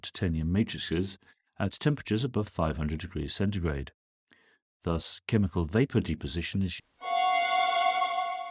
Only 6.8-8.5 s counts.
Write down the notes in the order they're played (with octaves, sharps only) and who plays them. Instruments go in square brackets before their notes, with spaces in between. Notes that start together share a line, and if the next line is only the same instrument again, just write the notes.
[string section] F5 F#5 C#6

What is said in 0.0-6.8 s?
titanium matrices at temperatures above 500 degrees centigrade. Thus, chemical vapor deposition is